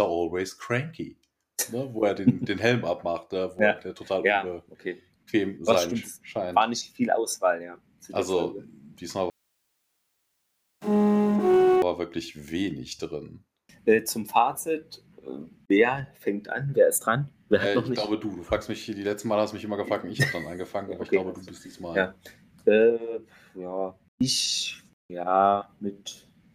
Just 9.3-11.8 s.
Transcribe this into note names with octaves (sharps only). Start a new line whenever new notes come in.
G#3
F#4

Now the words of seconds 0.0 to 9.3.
are always cranky. Ne, wo er den, den Helm abmacht, ne, wo ja. der total ja, okay. sein scheint. War nicht viel Auswahl, ja. Also, Folge. Diesmal